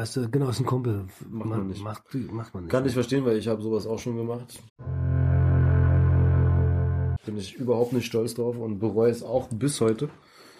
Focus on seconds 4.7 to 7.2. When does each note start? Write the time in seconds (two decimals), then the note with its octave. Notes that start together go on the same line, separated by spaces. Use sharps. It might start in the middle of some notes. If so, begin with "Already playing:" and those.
4.82 F2 C3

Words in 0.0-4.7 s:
weißt du, genau, ist ein Kumpel. Macht man nicht. Macht, macht man nicht. Kann ich verstehen, weil ich habe sowas auch schon gemacht.